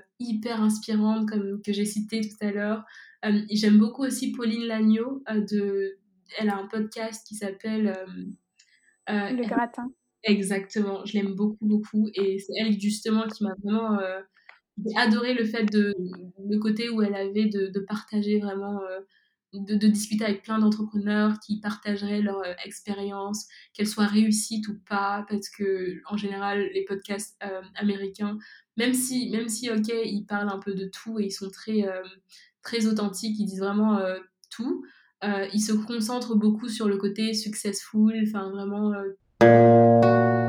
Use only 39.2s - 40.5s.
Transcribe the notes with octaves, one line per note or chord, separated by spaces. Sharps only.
A#2
F#4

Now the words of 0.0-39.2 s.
hyper inspirantes, comme que j'ai cité tout à l'heure. J'aime beaucoup aussi Pauline Lagneau. de, elle a un podcast qui s'appelle Le gratin. Exactement, je l'aime beaucoup, beaucoup. Et c'est elle, justement, qui m'a vraiment euh, adoré le fait de le côté où elle avait de, partager vraiment, euh, de, de, discuter avec plein d'entrepreneurs qui partageraient leur euh, expérience, qu'elle soit réussite ou pas, parce que en général, les podcasts américains, même si, même si, ok, ils parlent un peu de tout et ils sont très, très authentiques, ils disent vraiment tout. ils se concentrent beaucoup sur le côté successful, enfin vraiment